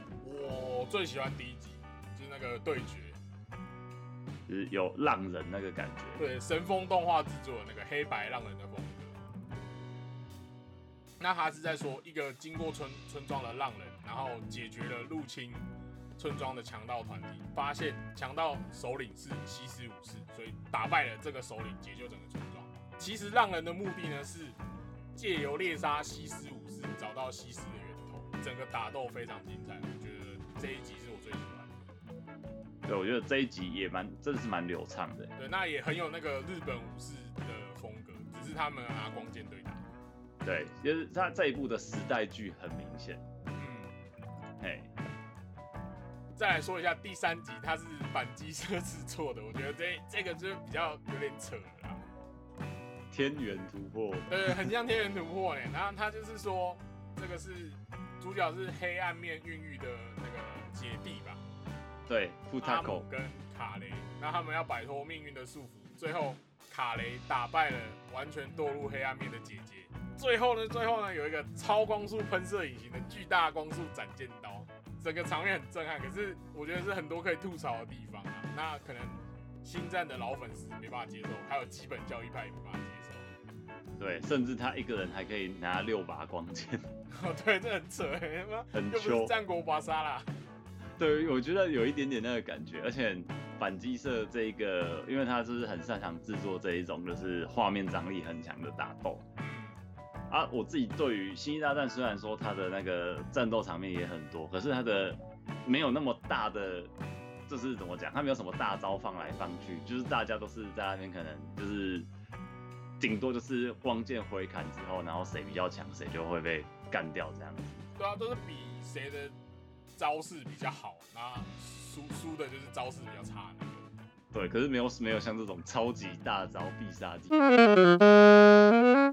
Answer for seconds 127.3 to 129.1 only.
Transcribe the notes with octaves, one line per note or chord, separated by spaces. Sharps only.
D#4
C#4
B3
A#3
G#3
F#3
F3
G#3
A#3
B3
C#4